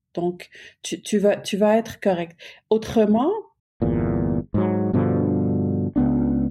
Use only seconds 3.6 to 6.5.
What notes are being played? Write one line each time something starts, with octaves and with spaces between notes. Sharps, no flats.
G1 E2 A#2
G#2 F#3
G2 B2 D3 F3
C#2 B3 D4